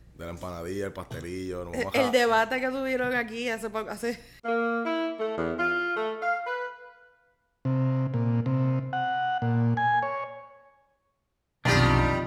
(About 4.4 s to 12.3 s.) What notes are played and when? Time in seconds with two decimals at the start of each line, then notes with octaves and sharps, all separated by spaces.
4.45 A#3
4.84 E4
5.18 A3
5.36 E2
5.58 F4
5.95 A3
6.21 F5
6.45 B4
7.65 C3
8.14 A#2
8.46 C3
8.93 F#5
9.42 A#2
9.77 G#5
10.03 C#5
11.65 B1 F2 C3 D#3 G3 D4 F4 G4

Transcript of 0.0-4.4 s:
De la empanadilla, el pastelillo. nos vamos a- El debate que tuvieron aquí hace, hace